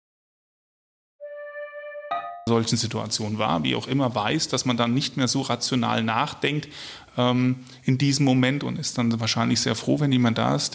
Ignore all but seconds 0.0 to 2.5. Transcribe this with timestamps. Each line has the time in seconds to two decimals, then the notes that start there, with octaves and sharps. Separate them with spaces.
1.20 D5
2.11 F5 G5 D#6